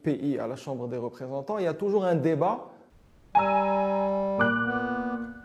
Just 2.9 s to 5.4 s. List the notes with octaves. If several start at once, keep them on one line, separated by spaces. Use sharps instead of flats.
G3 G#5 A#5 E6
A#2 D6 F#6
B3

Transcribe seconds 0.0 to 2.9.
PI à la Chambre des représentants, il y a toujours un débat